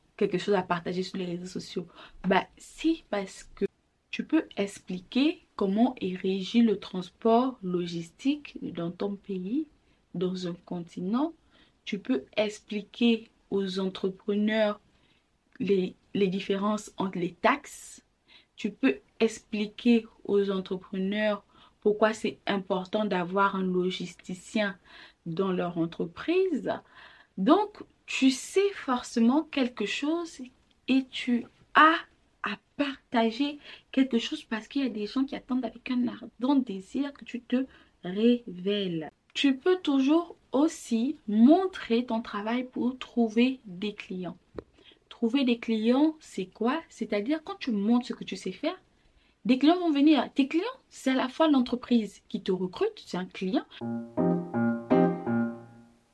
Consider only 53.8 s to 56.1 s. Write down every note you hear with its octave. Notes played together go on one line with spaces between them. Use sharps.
A#2
F3 C4 D#4 G4
A#2
F3 C4 D#4 G4
A#2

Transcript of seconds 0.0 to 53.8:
quelque chose à partager sur les réseaux sociaux. Bah si, parce que tu peux expliquer comment est régi le transport logistique dans ton pays, dans un continent. Tu peux expliquer aux entrepreneurs les, les différences entre les taxes. Tu peux expliquer aux entrepreneurs pourquoi c'est important d'avoir un logisticien dans leur entreprise. Donc, tu sais forcément quelque chose et tu as à partager quelque chose parce qu'il y a des gens qui attendent avec un ardent désir que tu te révèles. Tu peux toujours aussi montrer ton travail pour trouver des clients. Trouver des clients, c'est quoi? C'est-à-dire quand tu montres ce que tu sais faire, des clients vont venir. Tes clients, c'est à la fois l'entreprise qui te recrute, c'est un client,